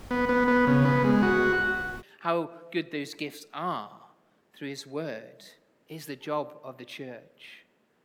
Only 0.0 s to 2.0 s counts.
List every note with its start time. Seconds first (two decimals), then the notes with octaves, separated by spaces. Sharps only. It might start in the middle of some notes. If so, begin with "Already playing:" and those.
0.11 B3
0.29 B3
0.48 B3
0.67 C#3
0.85 B3
1.04 G#3
1.22 F#4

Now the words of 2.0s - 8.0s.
how good those gifts are through his word is the job of the church.